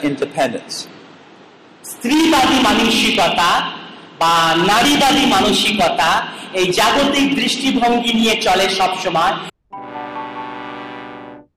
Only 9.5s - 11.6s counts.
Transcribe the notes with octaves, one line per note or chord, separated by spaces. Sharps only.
C#2 B2 G3 D4 G5 B5
F#5 A5
A5 C#6
A5 C#6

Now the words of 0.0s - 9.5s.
independence. স্ত্রীবাদী মানসিকতা বা নারীবাদী মানসিকতা এই জাগতিক দৃষ্টিভঙ্গি নিয়ে চলে সবসময়